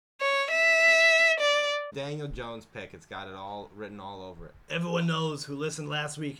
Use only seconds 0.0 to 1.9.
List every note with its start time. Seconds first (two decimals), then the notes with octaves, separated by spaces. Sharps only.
0.21 C#5
0.51 E5
1.40 D5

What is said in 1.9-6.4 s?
a Daniel Jones pick. It's got it all written all over it. Everyone knows who listened last week.